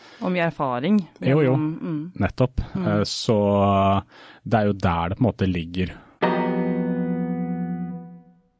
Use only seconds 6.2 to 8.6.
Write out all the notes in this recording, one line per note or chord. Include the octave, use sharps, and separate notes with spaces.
F2 F#3 B3 G4 D#5 A#5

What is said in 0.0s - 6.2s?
Og mye erfaring. Jo, jo, mm. nettopp. Mm. Eh, så det er jo der det på en måte ligger